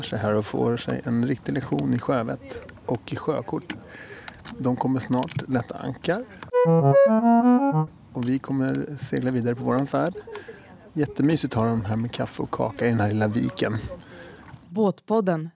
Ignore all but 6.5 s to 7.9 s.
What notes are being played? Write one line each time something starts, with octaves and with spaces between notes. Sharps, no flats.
B4
E3
C#3
C#5
A3
A#3
B3
C#4
D#3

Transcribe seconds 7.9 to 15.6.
och vi kommer segla vidare på våran färd. Jättemysigt att ha dem här med kaffe och kaka i den här lilla viken. Båtpodden,